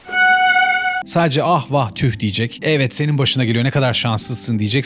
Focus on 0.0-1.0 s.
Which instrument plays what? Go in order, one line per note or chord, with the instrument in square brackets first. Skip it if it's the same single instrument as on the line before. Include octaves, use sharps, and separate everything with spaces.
[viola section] F#5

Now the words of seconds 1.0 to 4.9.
Sadece ah vah tüh diyecek. Evet senin başına geliyor ne kadar şanslısın diyecek.